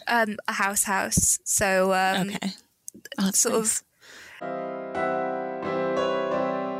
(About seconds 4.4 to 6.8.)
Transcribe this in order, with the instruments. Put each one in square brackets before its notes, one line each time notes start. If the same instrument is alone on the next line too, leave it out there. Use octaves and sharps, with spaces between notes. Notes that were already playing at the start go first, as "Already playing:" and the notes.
Already playing: [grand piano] E3 G3 C4 E4 D#5 F5
E3 G3 C4 E4 E5 F#5
E3 G3 C4 E4 C5
B4 C#5
E3 G3 C4 E4 C5 D5